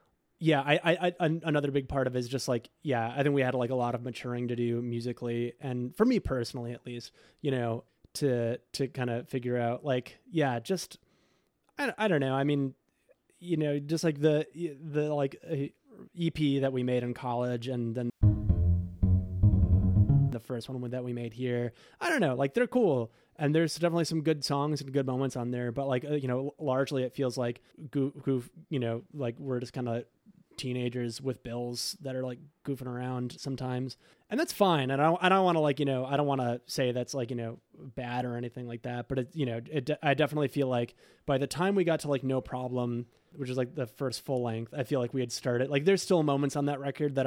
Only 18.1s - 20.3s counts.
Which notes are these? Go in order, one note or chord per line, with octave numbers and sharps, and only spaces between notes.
G#2
F2
F#2
G#2
F#2
F2
F#2
F#2
G#2
C#3